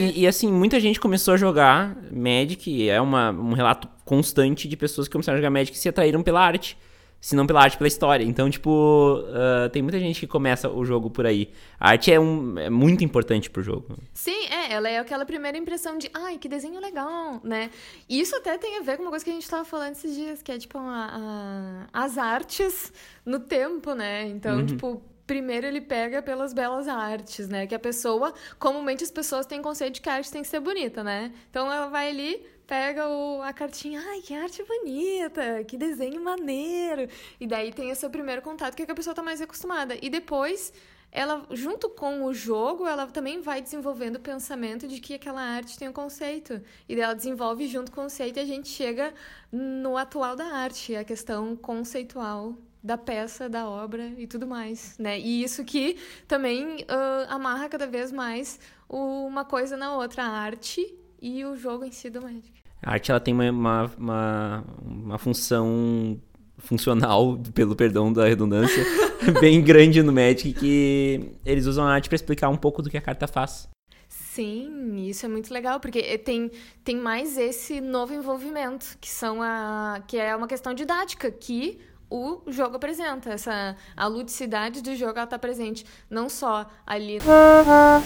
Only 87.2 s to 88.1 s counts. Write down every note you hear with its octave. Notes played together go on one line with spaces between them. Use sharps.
D#4
D4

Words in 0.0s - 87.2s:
e, e, assim, muita gente começou a jogar Magic, é uma, um relato constante de pessoas que começaram a jogar Magic e se atraíram pela arte se não pela arte, pela história. Então, tipo, uh, tem muita gente que começa o jogo por aí. A arte é, um, é muito importante pro jogo. Sim, é, ela é aquela primeira impressão de, ai, que desenho legal, né? E isso até tem a ver com uma coisa que a gente tava falando esses dias, que é, tipo, a, a, as artes no tempo, né? Então, uhum. tipo, primeiro ele pega pelas belas artes, né? Que a pessoa, comumente as pessoas têm conceito de que a arte tem que ser bonita, né? Então ela vai ali, pega o, a cartinha, ai, que arte bonita, que desenho maneiro. E daí tem esse primeiro contato que, é que a pessoa tá mais acostumada. E depois, ela, junto com o jogo, ela também vai desenvolvendo o pensamento de que aquela arte tem um conceito. E ela desenvolve junto com o conceito e a gente chega no atual da arte, a questão conceitual da peça, da obra e tudo mais, né? E isso que também uh, amarra cada vez mais uma coisa na outra, a arte e o jogo em si do Magic. A arte ela tem uma, uma, uma, uma função funcional, pelo perdão da redundância, bem grande no Magic, que eles usam a arte para explicar um pouco do que a carta faz. Sim, isso é muito legal, porque tem, tem mais esse novo envolvimento, que são a que é uma questão didática, que o jogo apresenta. Essa, a ludicidade do jogo está presente não só ali